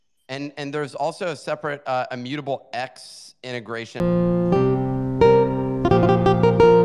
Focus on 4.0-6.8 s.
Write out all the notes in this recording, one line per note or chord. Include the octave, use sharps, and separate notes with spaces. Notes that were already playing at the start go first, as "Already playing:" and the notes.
Already playing: A#2 F3
C3 G3 G4
C3 G3 A#4
F4
A#2 F3 G4
F4
G4
G4
A#4
A#2 F3 A#4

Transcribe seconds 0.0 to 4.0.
And and there's also a separate uh, immutable X integration.